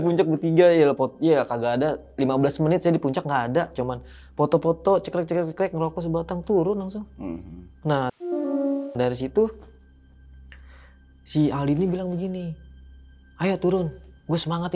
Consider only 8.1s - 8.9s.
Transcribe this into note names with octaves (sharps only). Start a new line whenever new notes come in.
F4
D4
C#4